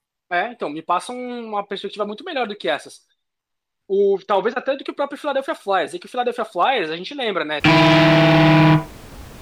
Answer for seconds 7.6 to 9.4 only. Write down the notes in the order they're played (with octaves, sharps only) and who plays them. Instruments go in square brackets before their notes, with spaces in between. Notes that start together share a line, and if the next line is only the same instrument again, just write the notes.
[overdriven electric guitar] D#3 E4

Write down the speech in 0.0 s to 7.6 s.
É, então, me passam uma perspectiva muito melhor do que essas. O, talvez até do que o próprio Philadelphia Flyers. E que o Philadelphia Flyers, a gente lembra, né?